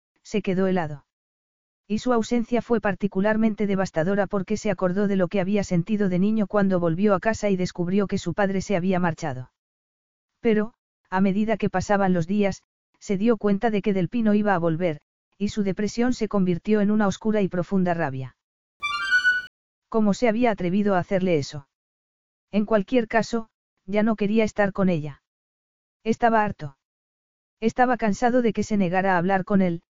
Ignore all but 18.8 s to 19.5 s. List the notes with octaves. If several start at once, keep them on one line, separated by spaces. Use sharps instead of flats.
D6
F6
G6
F#6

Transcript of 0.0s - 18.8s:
se quedó helado. Y su ausencia fue particularmente devastadora porque se acordó de lo que había sentido de niño cuando volvió a casa y descubrió que su padre se había marchado. Pero, a medida que pasaban los días, se dio cuenta de que Del Pino iba a volver, y su depresión se convirtió en una oscura y profunda rabia.